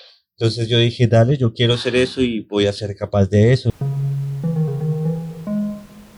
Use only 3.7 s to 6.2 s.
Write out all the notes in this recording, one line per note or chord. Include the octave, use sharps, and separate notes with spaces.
C#3
E3
D#3
C#3
D#3
E3
G#3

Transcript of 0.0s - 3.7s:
Entonces yo dije, dale, yo quiero hacer eso y voy a ser capaz de eso.